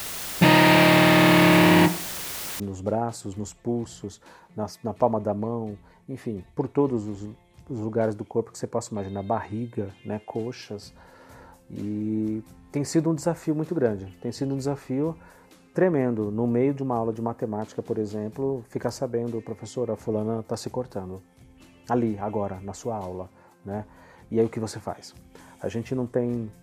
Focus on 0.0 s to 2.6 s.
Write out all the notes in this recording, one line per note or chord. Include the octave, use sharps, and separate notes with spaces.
F3 D#4